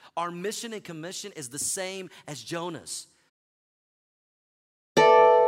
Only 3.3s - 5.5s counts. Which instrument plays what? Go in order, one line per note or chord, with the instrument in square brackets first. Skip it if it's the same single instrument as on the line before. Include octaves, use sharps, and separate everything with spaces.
[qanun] A4 D5 [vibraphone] B4 E5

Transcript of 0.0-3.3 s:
Our mission and commission is the same as Jonah's.